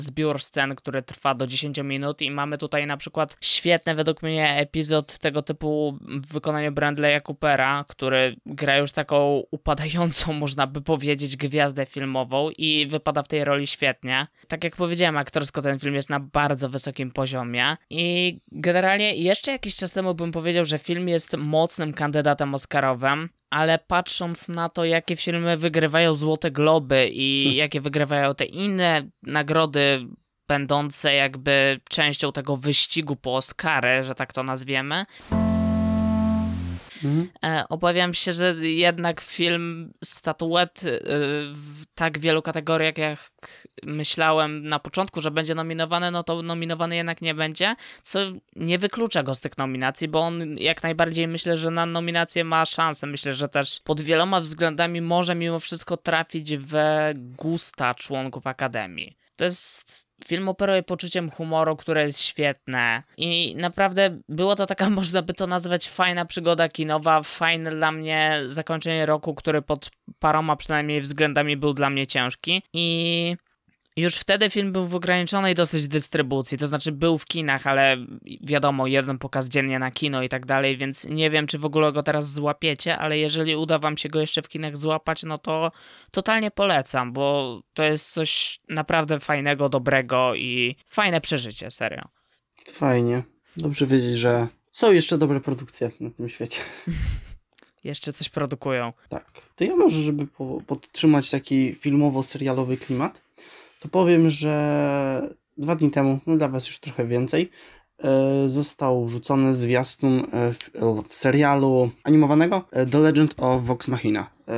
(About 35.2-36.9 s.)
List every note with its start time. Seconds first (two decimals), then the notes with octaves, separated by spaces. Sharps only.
35.32 F2 A3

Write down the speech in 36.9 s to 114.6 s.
Mhm. E, obawiam się, że jednak film statuet e, w tak wielu kategoriach, jak myślałem na początku, że będzie nominowany, no to nominowany jednak nie będzie, co nie wyklucza go z tych nominacji, bo on jak najbardziej myślę, że na nominację ma szansę. Myślę, że też pod wieloma względami może mimo wszystko trafić w gusta członków Akademii. To jest Film operuje poczuciem humoru, które jest świetne. I naprawdę było to taka, można by to nazwać, fajna przygoda kinowa, fajne dla mnie zakończenie roku, który pod paroma przynajmniej względami był dla mnie ciężki. I już wtedy film był w ograniczonej dosyć dystrybucji, to znaczy był w kinach, ale wiadomo, jeden pokaz dziennie na kino i tak dalej, więc nie wiem, czy w ogóle go teraz złapiecie, ale jeżeli uda wam się go jeszcze w kinach złapać, no to totalnie polecam, bo to jest coś naprawdę fajnego, dobrego i fajne przeżycie, serio. Fajnie. Dobrze wiedzieć, że są jeszcze dobre produkcje na tym świecie. jeszcze coś produkują. Tak. To ja może, żeby podtrzymać taki filmowo-serialowy klimat, to powiem, że dwa dni temu, no dla Was już trochę więcej, e, został wrzucony zwiastun e, w, w serialu animowanego e, The Legend of Vox Machina.